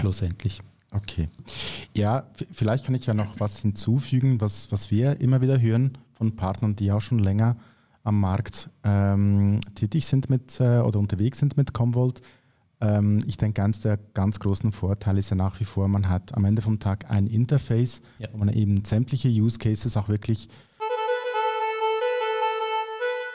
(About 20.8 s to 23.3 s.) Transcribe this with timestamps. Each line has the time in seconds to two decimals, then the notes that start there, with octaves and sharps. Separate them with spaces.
20.81 A4
20.89 B4
20.97 A4
21.07 B4
21.24 B4
21.34 A4
21.60 A4
21.81 A4
22.01 B4
22.20 A4
22.41 A4
22.60 A4
23.01 B4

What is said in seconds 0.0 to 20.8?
schlussendlich. Okay. Ja, vielleicht kann ich ja noch was hinzufügen, was, was wir immer wieder hören von Partnern, die auch schon länger am Markt ähm, tätig sind mit äh, oder unterwegs sind mit Commvault. Ähm, ich denke, eines der ganz großen Vorteile ist ja nach wie vor, man hat am Ende vom Tag ein Interface, ja. wo man eben sämtliche Use Cases auch wirklich